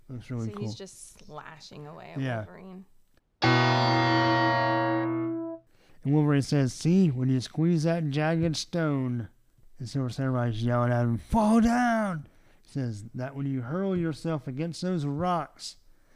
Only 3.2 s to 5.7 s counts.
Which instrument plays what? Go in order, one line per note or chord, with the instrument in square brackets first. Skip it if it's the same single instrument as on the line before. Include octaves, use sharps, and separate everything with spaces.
[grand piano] B2 [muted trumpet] A#3 [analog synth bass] E4 [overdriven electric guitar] C#5 G5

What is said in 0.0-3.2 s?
Looks really so cool. he's just slashing away at Yeah. Wolverine.